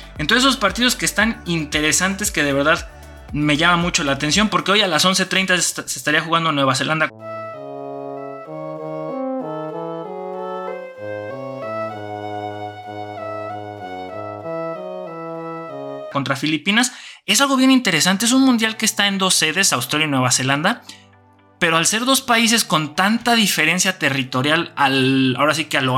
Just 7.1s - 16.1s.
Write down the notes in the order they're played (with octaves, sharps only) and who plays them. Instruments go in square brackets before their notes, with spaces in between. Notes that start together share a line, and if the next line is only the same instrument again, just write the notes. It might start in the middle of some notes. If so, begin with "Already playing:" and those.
Already playing: [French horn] A2
[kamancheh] E5
[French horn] C#3 [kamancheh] D#5
[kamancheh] E5
[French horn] D#3 [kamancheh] C#5
[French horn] D#3 [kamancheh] C#5
[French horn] C4
[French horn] D#3 [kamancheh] A4
[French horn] E3 [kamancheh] A4
[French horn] F#3 [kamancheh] G#4
[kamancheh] A4
C5
[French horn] G#2 [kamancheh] C5
[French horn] C3 [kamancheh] C#5
[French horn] A2 [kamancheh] E5
[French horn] G#2 [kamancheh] F#5
[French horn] G#2 [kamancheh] F#5
[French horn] G#2 [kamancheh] E5
[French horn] G#2 [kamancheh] F#5
[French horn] F#2 [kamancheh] F#5
[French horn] G#2 [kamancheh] E5
[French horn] E3 [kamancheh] E5
[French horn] F#3 [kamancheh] D#5
[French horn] E3 [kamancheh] E5
[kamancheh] E5
[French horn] C#3 [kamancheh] D#5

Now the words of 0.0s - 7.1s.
entonces esos partidos que están interesantes que de verdad me llama mucho la atención porque hoy a las 11.30 se estaría jugando Nueva Zelanda